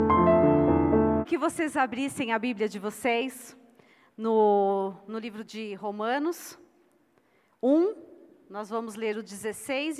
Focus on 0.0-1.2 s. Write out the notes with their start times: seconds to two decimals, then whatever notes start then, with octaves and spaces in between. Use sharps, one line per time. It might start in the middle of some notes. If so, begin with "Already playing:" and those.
Already playing: E2 D3 A3
0.10 C6
0.17 F3
0.26 E5
0.43 D3
0.68 E2
0.92 A3